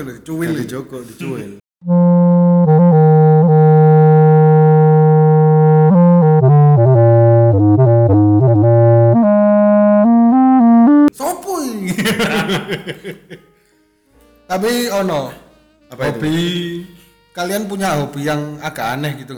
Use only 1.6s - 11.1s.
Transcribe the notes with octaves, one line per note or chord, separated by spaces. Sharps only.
F3
D#3
F3
D#3
F3
D#3
G3
F3
D#3
C3
D3
A#2
C3
A#2
G2
G#2
C3
A#2
G2
G#2
C3
A#2
G#2
A#2
A#3
G#3
A#3
C4
A#3
D4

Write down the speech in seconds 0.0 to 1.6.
lho, cuwil. Di Joko dicuil.